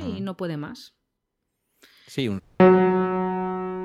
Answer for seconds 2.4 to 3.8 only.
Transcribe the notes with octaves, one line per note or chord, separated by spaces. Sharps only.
F#3